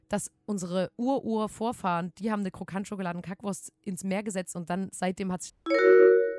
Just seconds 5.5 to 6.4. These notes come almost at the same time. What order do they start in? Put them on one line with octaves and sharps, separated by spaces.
E4 C#5 A#4 F#4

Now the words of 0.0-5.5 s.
Dass unsere Ur-Ur-Vorfahren, die haben eine Krokant-Schokoladen-Kackwurst ins Meer gesetzt und dann seitdem hat sich